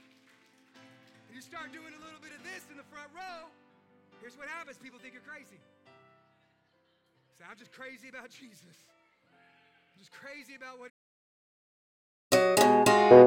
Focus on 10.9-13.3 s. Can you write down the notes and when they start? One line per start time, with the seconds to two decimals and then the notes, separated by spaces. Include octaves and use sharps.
12.32 F#3 D#5
12.57 B2 G#3
12.86 G#3 F4 F#4
13.11 B2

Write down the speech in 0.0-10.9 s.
you start doing a little bit of this in the front row, here's what happens people think you're crazy. Say, I'm just crazy about Jesus. I'm just crazy about what